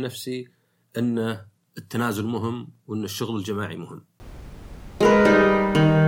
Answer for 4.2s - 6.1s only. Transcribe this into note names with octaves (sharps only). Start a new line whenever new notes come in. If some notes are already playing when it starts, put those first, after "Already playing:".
G#3 A#4 B4
G3 D#4
D#3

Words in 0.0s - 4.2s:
نفسي إن التنازل مهم وإن الشغل الجماعي مهم.